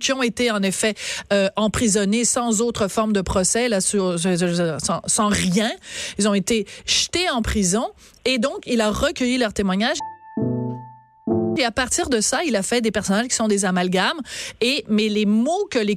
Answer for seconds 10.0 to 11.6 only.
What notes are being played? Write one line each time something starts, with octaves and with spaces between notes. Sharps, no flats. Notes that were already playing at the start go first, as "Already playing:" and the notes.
Already playing: A5
B2 A3
A2 F3 A3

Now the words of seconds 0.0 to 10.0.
qui ont été en effet emprisonnés sans autre forme de procès là sur sans, sans rien. Ils ont été jetés en prison. Et donc, il a recueilli leurs témoignages